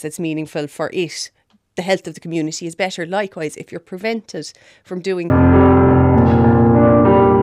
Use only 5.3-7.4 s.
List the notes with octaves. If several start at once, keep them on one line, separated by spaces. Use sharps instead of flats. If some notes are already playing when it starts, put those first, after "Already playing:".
Already playing: F1 F2 C3
G3
F1
A#2
A#2
D4
G3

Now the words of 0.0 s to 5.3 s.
that's meaningful for it, the health of the community is better. Likewise, if you're prevented from doing